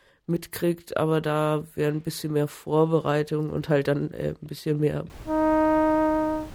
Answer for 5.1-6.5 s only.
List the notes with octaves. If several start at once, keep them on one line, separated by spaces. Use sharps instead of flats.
D#4